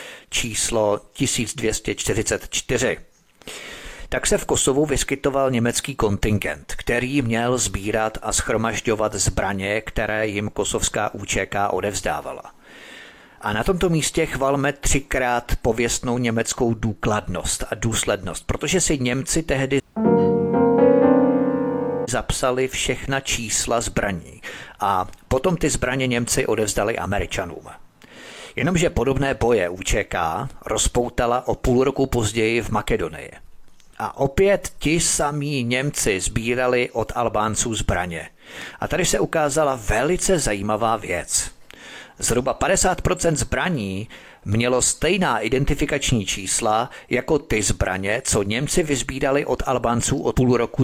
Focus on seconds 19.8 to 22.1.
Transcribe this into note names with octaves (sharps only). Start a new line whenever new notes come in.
A3
G1 F#2 D3 F#3 A#3
A#3 C4
B3 C#4
C4 D4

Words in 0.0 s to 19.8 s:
číslo 1244, tak se v Kosovu vyskytoval německý kontingent, který měl sbírat a schromažďovat zbraně, které jim kosovská UČK odevzdávala. A na tomto místě chvalme třikrát pověstnou německou důkladnost a důslednost, protože si Němci tehdy